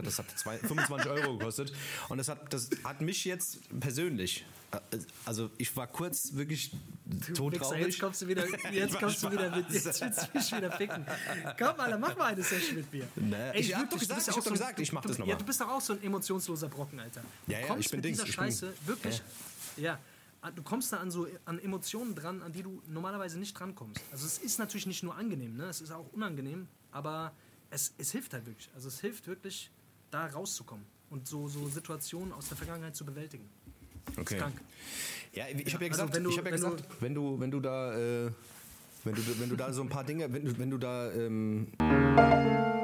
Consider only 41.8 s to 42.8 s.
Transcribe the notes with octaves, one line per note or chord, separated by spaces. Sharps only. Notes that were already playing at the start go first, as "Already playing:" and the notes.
Already playing: D#2
C#3
A#3 F5
F5
A3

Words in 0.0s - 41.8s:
Das hat zwei, 25 Euro gekostet und das hat das hat mich jetzt persönlich, äh, also ich war kurz wirklich Du tot Wichser, traurig. Jetzt kommst du wieder, jetzt kommst du wieder mit, jetzt willst du mich wieder ficken. Komm, Alter, mach mal eine Session mit mir. Na, ich hab wirklich, doch du gesagt, ja ich hab auch doch gesagt, du- ich mach du- das noch Ja, du bist doch auch so ein emotionsloser Brocken, Alter. Du Ja, ja, kommst ich bin mit Dings, dieser ich bin- Scheiße wirklich, ja, an- du kommst da an so an Emotionen dran, an die du normalerweise nicht drankommst. Also es ist natürlich nicht nur angenehm, ne? es ist auch unangenehm, aber es, es hilft halt wirklich. Also es hilft wirklich, da rauszukommen und so, so Situationen aus der Vergangenheit zu bewältigen. Okay. krank. Ja, ich habe ja Also gesagt, wenn du- ich habe ja wenn du- gesagt, wenn du wenn du da äh, wenn du, wenn du da so ein paar Dinge, wenn du, wenn du da, ähm,